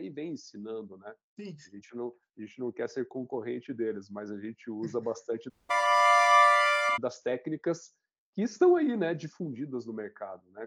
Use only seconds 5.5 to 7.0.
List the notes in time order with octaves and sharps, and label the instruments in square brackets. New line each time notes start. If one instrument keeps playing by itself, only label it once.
[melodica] D5 F5 B5 D6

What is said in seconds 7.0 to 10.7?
das técnicas que estão aí, né? Difundidas no mercado, né?